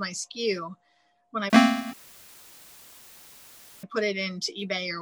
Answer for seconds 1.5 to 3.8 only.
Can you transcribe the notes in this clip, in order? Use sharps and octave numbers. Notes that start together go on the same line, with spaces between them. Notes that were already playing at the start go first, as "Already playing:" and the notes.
A3 A#3 C4